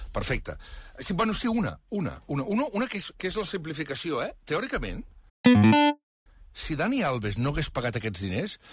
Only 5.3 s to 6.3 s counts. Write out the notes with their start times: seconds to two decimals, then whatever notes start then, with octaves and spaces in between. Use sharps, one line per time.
5.46 B3
5.55 G#2
5.64 A2
5.72 D4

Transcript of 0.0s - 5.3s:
Perfecte. Sí, bueno, sí, una, una, una, una, una que, és, que és la simplificació, eh? Teòricament,